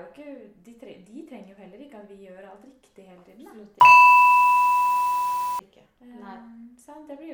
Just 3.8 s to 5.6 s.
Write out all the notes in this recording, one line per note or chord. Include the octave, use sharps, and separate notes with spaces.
B5 E7